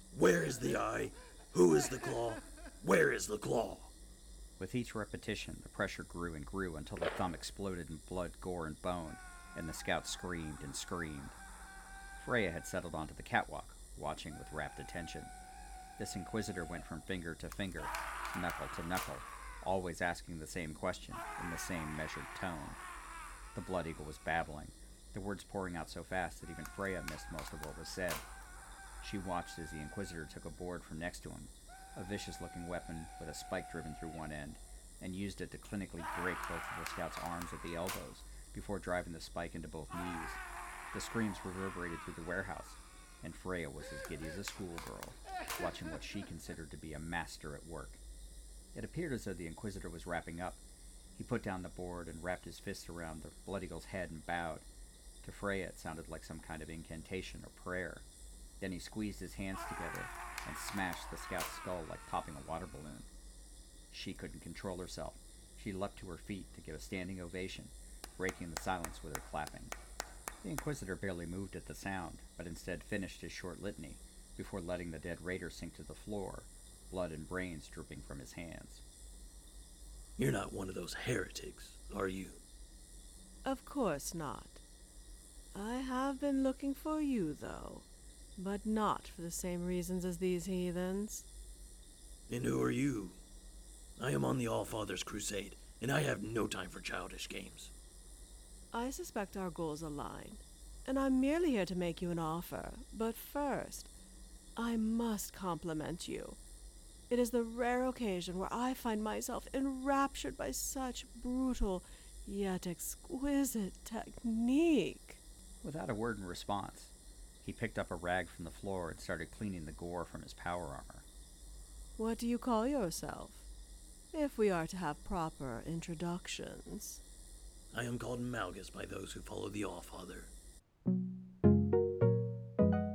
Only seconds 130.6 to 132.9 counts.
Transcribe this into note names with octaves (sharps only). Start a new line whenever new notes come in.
B2 F#3
F#2 C#3 G#3 F4 G#4
F#4 A#4
A#2 F#3 A#4 C#5
F#2 F3 G#3 B4 D#5
D#5 F#5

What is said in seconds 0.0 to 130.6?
Where is the eye? Who is the claw? Where is the claw? With each repetition, the pressure grew and grew until the thumb exploded in blood, gore, and bone, and the scout screamed and screamed. Freya had settled onto the catwalk, watching with rapt attention. This inquisitor went from finger to finger, knuckle to knuckle, always asking the same question in the same measured tone. The Blood Eagle was babbling, the words pouring out so fast that even Freya missed most of what was said. She watched as the Inquisitor took a board from next to him, a vicious looking weapon with a spike driven through one end, and used it to clinically break both of the scout's arms at the elbows before driving the spike into both knees. The screams reverberated through the warehouse, and Freya was as giddy as a schoolgirl, watching what she considered to be a master at work. It appeared as though the Inquisitor was wrapping up. He put down the board and wrapped his fists around the Blood Eagle's head and bowed. To Freya, it sounded like some kind of incantation or prayer. Then he squeezed his hands together and smashed the scout's skull like popping a water balloon. She couldn't control herself. She leapt to her feet to give a standing ovation, breaking the silence with her clapping. The Inquisitor barely moved at the sound, but instead finished his short litany before letting the dead raider sink to the floor, blood and brains dripping from his hands. You're not one of those heretics, are you? Of course not. I have been looking for you, though, but not for the same reasons as these heathens. And who are you? I am on the All-Father's crusade, and I have no time for childish games. I suspect our goals align, and I'm merely here to make you an offer. But first, I must compliment you. It is the rare occasion where I find myself enraptured by such brutal yet exquisite technique. Without a word in response, he picked up a rag from the floor and started cleaning the gore from his power armor. What do you call yourself? If we are to have proper introductions. I am called Malgus by those who follow the Allfather.